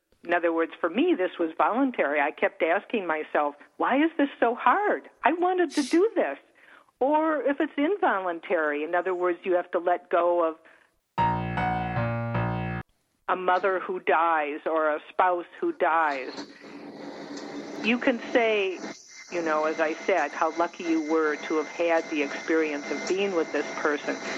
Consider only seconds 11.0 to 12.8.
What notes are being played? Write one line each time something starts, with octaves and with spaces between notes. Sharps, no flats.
A#1 A#5
A#1 F#5
A#2
A#1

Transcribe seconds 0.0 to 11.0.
in other words, for me, this was voluntary. I kept asking myself, why is this so hard? I wanted to do this. Or if it's involuntary, in other words, you have to let go of